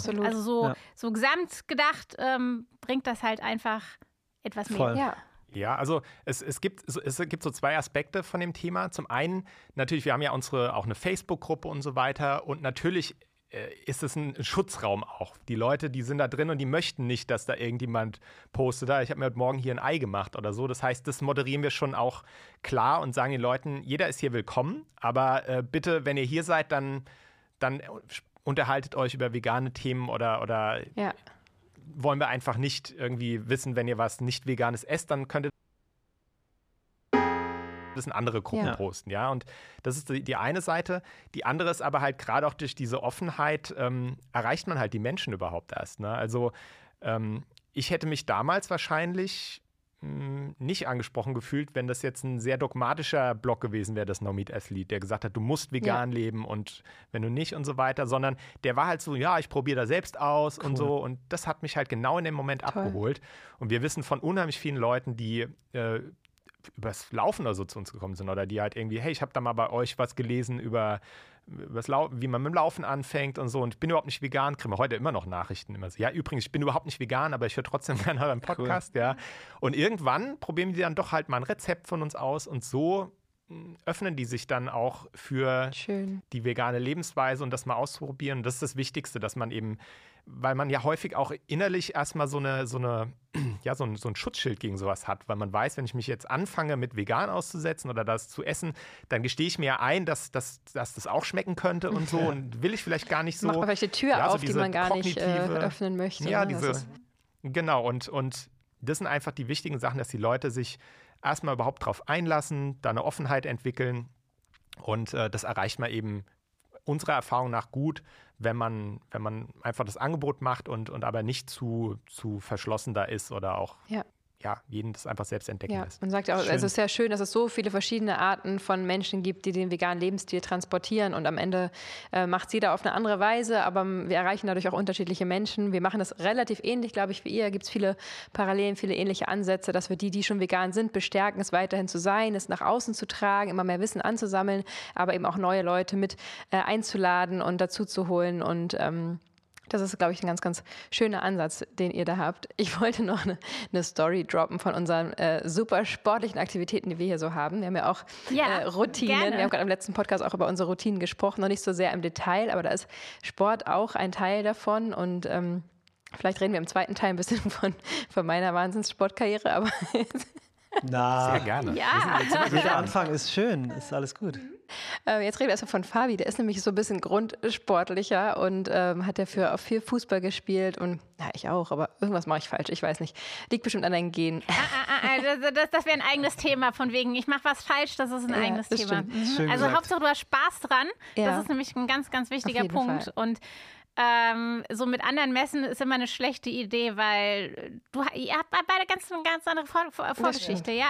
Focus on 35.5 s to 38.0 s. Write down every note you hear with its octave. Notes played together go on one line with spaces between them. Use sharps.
F2 G#4 G5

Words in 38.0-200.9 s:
das in andere Gruppen ja. posten, ja. Und das ist die, die, eine Seite. Die andere ist aber halt gerade auch durch diese Offenheit ähm, erreicht man halt die Menschen überhaupt erst. Ne? Also ähm, ich hätte mich damals wahrscheinlich nicht angesprochen gefühlt, wenn das jetzt ein sehr dogmatischer Blog gewesen wäre, das No Meat Athlete, der gesagt hat, du musst vegan ja. leben und wenn du nicht und so weiter, sondern der war halt so, ja, ich probiere da selbst aus cool. und so und das hat mich halt genau in dem Moment Toll. abgeholt und wir wissen von unheimlich vielen Leuten, die äh, übers Laufen oder so zu uns gekommen sind oder die halt irgendwie, hey, ich habe da mal bei euch was gelesen über wie man mit dem Laufen anfängt und so und ich bin überhaupt nicht vegan, kriegen wir heute immer noch Nachrichten immer so. Ja, übrigens, ich bin überhaupt nicht vegan, aber ich höre trotzdem gerne euren Podcast, cool. ja. Und irgendwann probieren die dann doch halt mal ein Rezept von uns aus und so öffnen die sich dann auch für Schön. die vegane Lebensweise und das mal ausprobieren. das ist das Wichtigste, dass man eben weil man ja häufig auch innerlich erstmal so eine, so eine, ja, so ein, so ein Schutzschild gegen sowas hat, weil man weiß, wenn ich mich jetzt anfange, mit vegan auszusetzen oder das zu essen, dann gestehe ich mir ja ein, dass, dass, dass das auch schmecken könnte und so und will ich vielleicht gar nicht so. Macht man vielleicht die Tür ja, auf, so die man gar nicht äh, öffnen möchte. Ja, ne? diese, genau, und, und das sind einfach die wichtigen Sachen, dass die Leute sich erstmal überhaupt darauf einlassen, da eine Offenheit entwickeln und äh, das erreicht man eben unserer Erfahrung nach gut, wenn man, wenn man einfach das Angebot macht und, und aber nicht zu, zu verschlossen da ist oder auch ja ja, jeden das einfach selbst entdecken ja, lässt. Man sagt ja auch, schön. also es ist sehr schön, dass es so viele verschiedene Arten von Menschen gibt, die den veganen Lebensstil transportieren und am Ende äh, macht es jeder auf eine andere Weise, aber wir erreichen dadurch auch unterschiedliche Menschen. Wir machen das relativ ähnlich, glaube ich, wie ihr. Gibt es viele Parallelen, viele ähnliche Ansätze, dass wir die, die schon vegan sind, bestärken, es weiterhin zu sein, es nach außen zu tragen, immer mehr Wissen anzusammeln, aber eben auch neue Leute mit äh, einzuladen und dazu zu holen und ähm, das ist, glaube ich, ein ganz, ganz schöner Ansatz, den ihr da habt. Ich wollte noch eine, eine Story droppen von unseren äh, super sportlichen Aktivitäten, die wir hier so haben. Wir haben ja auch ja, äh, Routinen. Gerne. Wir haben gerade im letzten Podcast auch über unsere Routinen gesprochen, noch nicht so sehr im Detail, aber da ist Sport auch ein Teil davon und ähm, Vielleicht reden wir im zweiten Teil ein bisschen von, von meiner Wahnsinnssportkarriere, aber Na, sehr gerne. Ja. Jeder Anfang ist schön, ist alles gut. Äh, jetzt reden wir erstmal von Fabi. Der ist nämlich so ein bisschen grundsportlicher und ähm, hat dafür auch viel Fußball gespielt und ja, ich auch, aber irgendwas mache ich falsch. Ich weiß nicht. Liegt bestimmt an deinen Genen. Ah, ah, ah, ah das, das wäre ein eigenes Thema von wegen, ich mache was falsch, das ist ein ja, eigenes Thema. Mhm. Also Hauptsache du hast Spaß dran. Ja. Das ist nämlich ein ganz, ganz wichtiger Punkt. Fall. Und ähm, so mit anderen Messen ist immer eine schlechte Idee, weil du ihr habt beide ganz ganz andere Vor Vor Vorgeschichte, ja.